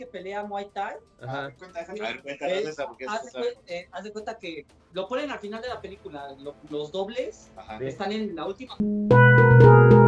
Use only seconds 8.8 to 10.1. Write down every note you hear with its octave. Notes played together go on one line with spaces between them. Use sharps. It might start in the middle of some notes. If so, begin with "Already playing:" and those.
Already playing: G#3
B2 B4
A#4
B2
A#4
G#4
G#3 A#4